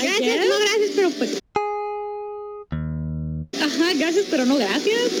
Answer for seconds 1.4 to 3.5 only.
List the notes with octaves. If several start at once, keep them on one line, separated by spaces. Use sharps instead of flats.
G#4
D#2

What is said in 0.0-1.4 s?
I Gracias, guess. no gracias, pero pues.